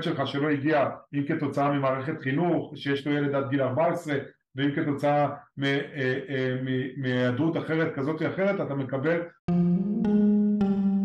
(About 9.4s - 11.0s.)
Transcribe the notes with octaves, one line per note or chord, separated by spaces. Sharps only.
F3
G3
G#3
A#3
G#3
G3